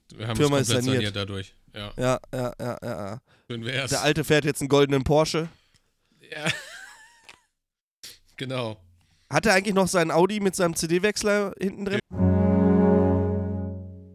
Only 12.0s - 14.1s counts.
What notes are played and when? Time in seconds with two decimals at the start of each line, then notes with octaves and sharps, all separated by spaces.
12.12 F#2 G#3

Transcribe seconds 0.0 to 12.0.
Wir haben Firma uns komplett saniert. saniert. dadurch. Ja, Ja, ja, ja, ja, ja. Der Alte fährt jetzt einen goldenen Porsche. ja. Genau. Hat er eigentlich noch seinen Audi mit seinem CD-Wechsler hinten drin?